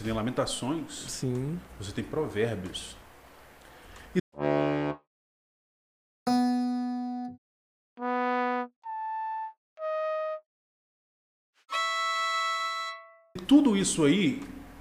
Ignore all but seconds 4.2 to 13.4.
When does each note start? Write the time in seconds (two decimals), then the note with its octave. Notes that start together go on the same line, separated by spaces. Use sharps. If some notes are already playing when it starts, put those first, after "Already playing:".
4.35 D2
6.27 B3
8.00 B3
8.86 A5
9.80 D#5
11.70 E5 C#6 E6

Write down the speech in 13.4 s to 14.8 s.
tudo isso aí